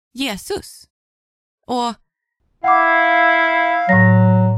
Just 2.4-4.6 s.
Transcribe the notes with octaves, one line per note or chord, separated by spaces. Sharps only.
E4 F5 F#5 D6
A2 F#3 A#6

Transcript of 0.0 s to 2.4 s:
Jesus. Och